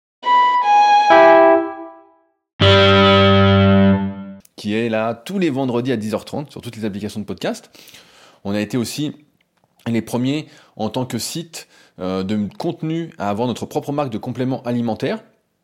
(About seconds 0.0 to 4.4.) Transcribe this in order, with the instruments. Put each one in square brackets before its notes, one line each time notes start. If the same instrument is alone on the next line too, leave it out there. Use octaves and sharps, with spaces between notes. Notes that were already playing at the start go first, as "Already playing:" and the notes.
[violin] B5
G#5
[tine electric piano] E4 G4
[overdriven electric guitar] G2 G3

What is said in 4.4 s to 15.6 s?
qui est là tous les vendredis à 10h30 sur toutes les applications de podcast. On a été aussi les premiers en tant que site de contenu à avoir notre propre marque de compléments alimentaires.